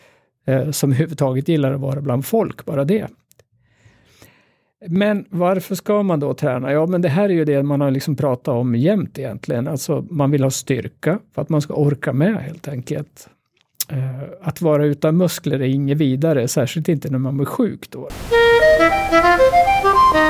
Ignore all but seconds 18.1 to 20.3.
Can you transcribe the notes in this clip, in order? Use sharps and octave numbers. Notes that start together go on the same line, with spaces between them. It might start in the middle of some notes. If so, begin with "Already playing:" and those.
A#4
D#5
E4
G5
E4
F4
C5
F5
G5
G4
C6
D#4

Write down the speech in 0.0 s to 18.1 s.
Eh, som överhuvudtaget gillar att vara bland folk, bara det. Men varför ska man då träna? Ja, men det här är ju det man har liksom pratat om jämt egentligen. Alltså man vill ha styrka för att man ska orka med helt enkelt. Eh, att vara utan muskler är inget vidare, särskilt inte när man blir sjuk då.